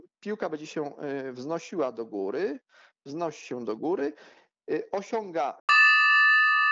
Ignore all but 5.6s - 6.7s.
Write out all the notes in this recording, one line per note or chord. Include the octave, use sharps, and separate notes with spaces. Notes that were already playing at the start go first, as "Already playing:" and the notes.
D6 D#6 A6 E7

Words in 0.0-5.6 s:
piłka będzie się y, wznosiła do góry, wznosi się do góry, y, osiąga